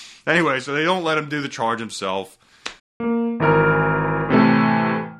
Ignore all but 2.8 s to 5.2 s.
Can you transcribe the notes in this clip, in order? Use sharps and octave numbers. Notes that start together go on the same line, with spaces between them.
A#3
G#1 E3 A#4 F6
A2 C3 E3 A3